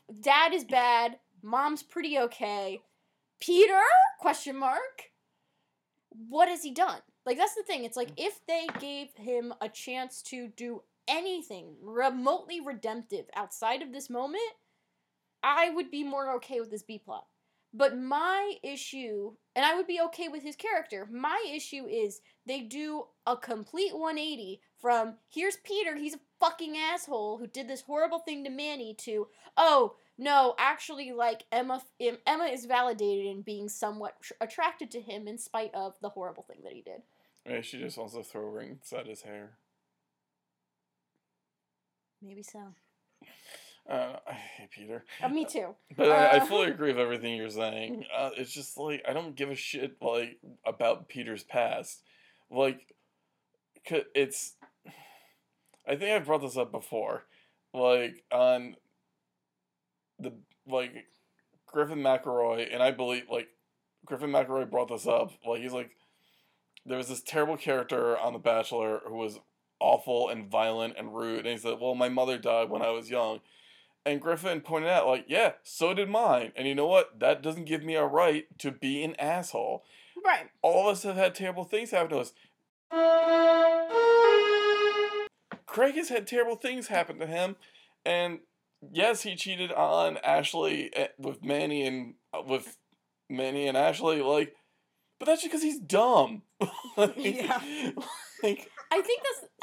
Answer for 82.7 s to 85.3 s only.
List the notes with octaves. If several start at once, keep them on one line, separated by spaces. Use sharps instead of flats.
E4
E4
A#4
G#4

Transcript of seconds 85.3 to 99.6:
Craig has had terrible things happen to him. And yes, he cheated on Ashley eh, with Manny and uh, with Manny and Ashley. Like, but that's just because he's dumb. Like- Yeah. like, I think this,